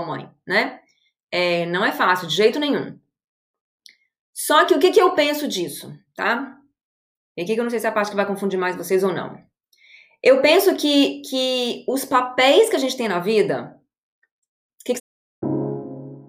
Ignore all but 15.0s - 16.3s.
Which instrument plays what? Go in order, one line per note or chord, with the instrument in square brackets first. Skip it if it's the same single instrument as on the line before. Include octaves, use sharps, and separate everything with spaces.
[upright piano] C#2 C#3 G#3 C4 D#4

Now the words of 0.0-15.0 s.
mãe, né? É, não é fácil, de jeito nenhum. Só que o que, que eu penso disso, tá? E aqui que eu não sei se é a parte que vai confundir mais vocês ou não. Eu penso que, que os papéis que a gente tem na vida. O que, que